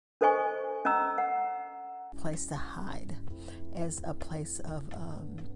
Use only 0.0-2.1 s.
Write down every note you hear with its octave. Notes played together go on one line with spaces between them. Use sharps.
D4 A4 C5 D#5 G#5 C#6
C#4 D#5 A#5 E6
F#5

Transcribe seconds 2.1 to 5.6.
place to hide, as a place of um,